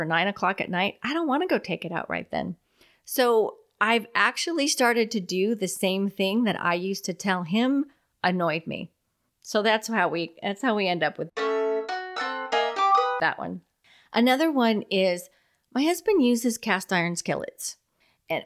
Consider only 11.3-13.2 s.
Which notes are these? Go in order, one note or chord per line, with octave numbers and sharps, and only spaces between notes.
A3 C#4 E5
F#4
C4 A4 F#5 E6
A#3 D#5 E5 G#5
G4 D6
B4 D#6